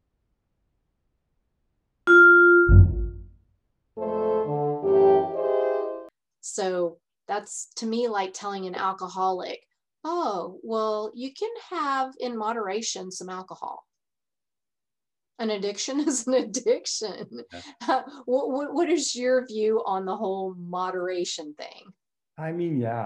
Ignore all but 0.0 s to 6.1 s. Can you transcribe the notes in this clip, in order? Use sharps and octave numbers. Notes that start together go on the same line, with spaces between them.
F4
G#1 F#2
F2 A#2 G#3 A3 A4 C5
D3
F#2 A2 E3 G4
E4 G4 G#4 C5 D5 D#5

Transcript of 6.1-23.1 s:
So that's to me like telling an alcoholic oh well you can have in moderation some alcohol an addiction is an addiction yeah. what, what, what is your view on the whole moderation thing I mean, yeah.